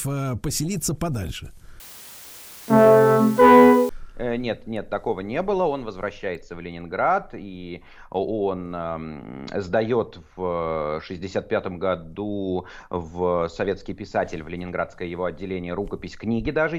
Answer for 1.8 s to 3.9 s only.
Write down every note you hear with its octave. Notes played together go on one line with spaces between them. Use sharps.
C3 A3
B3 G#4 B4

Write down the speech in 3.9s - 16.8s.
Э, нет, нет, такого не было. Он возвращается в Ленинград, и он э, сдает в 1965 году в советский писатель в ленинградское его отделение рукопись книги «Даже